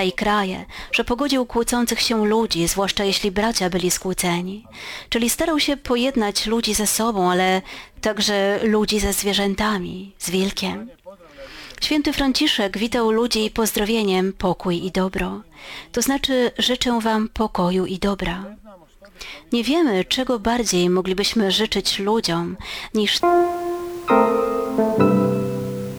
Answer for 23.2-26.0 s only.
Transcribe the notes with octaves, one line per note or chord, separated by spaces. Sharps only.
F4
A3 C4 A#4 C6 D#6 E6
A3
G2 C3 B4 E6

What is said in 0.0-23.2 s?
i kraje, że pogodził kłócących się ludzi, zwłaszcza jeśli bracia byli skłóceni. Czyli starał się pojednać ludzi ze sobą, ale także ludzi ze zwierzętami, z wilkiem. Święty Franciszek witał ludzi pozdrowieniem pokój i dobro. To znaczy życzę wam pokoju i dobra. Nie wiemy, czego bardziej moglibyśmy życzyć ludziom, niż